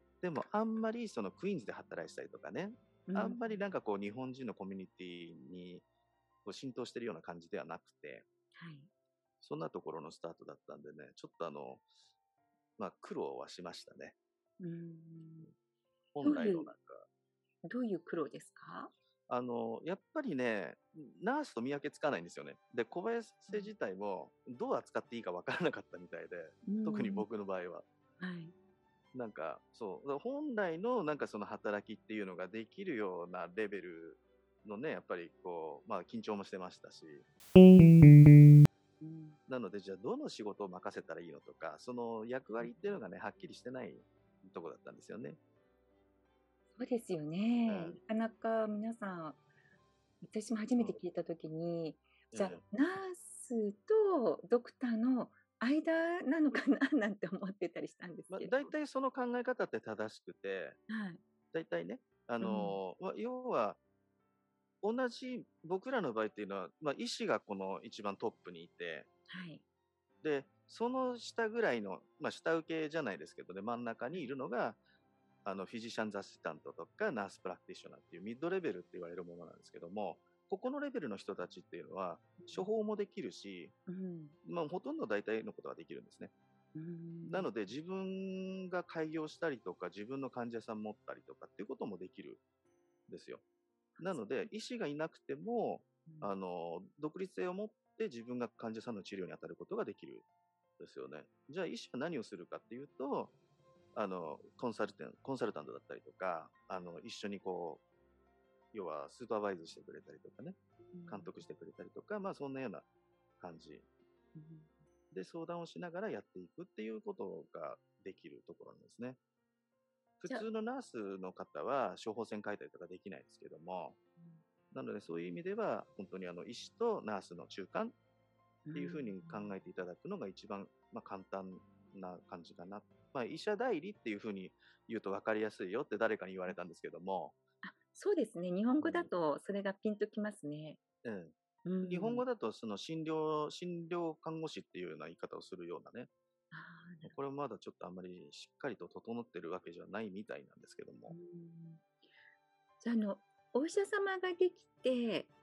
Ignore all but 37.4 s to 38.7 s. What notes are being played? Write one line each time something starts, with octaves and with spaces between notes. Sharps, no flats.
F#3
E3
D3
D3